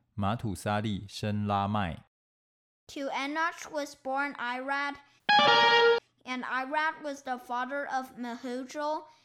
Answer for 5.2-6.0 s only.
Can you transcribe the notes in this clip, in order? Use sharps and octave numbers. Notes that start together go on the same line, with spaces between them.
G#5
D5
A#4